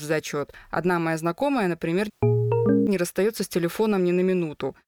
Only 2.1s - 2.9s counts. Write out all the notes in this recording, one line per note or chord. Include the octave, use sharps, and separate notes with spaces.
A#2 G#4
A#4
G#3 C#4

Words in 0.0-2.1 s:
зачет. Одна моя знакомая, например,